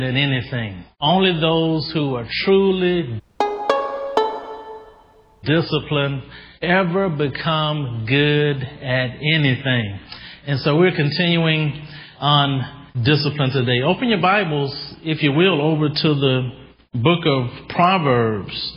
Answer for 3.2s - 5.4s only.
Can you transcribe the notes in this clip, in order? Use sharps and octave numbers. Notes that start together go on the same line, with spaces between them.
G#4
C#5
A4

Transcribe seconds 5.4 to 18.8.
disciplined ever become good at anything. And so we're continuing on discipline today. Open your Bibles, if you will, over to the book of Proverbs.